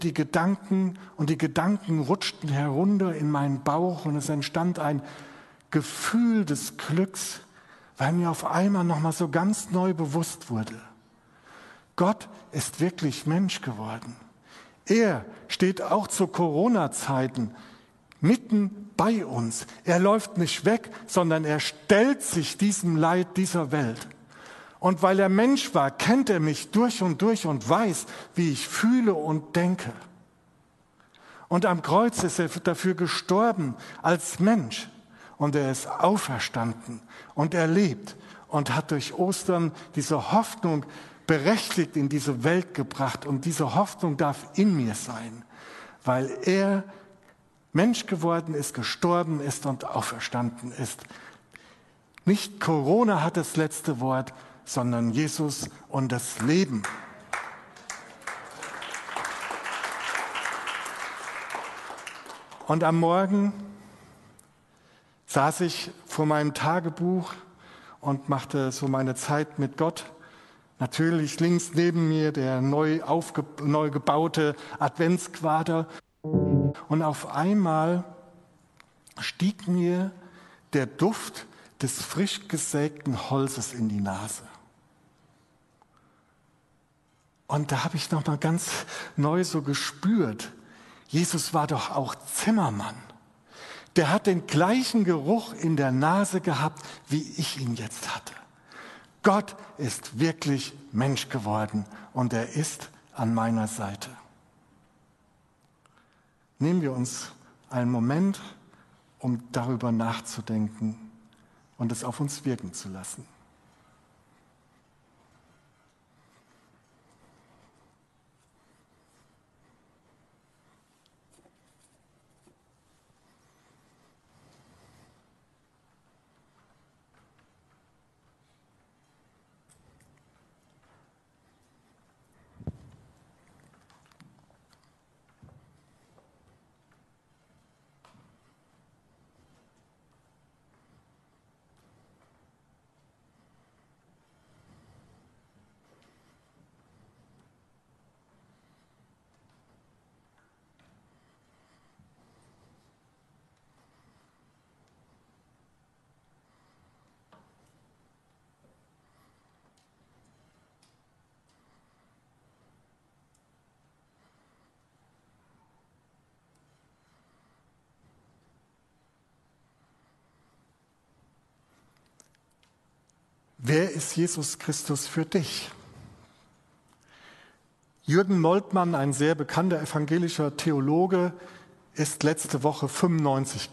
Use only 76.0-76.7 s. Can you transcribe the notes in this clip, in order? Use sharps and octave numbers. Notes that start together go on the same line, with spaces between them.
D#3
F#2 D3
C#3